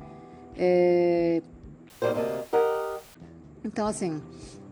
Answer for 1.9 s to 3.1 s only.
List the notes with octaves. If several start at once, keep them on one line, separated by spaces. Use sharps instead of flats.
B2 D#3 F#3 G3 A#3 C5
D2 C3 A#3 D#5 A5
G4 A#4 D#5 F#5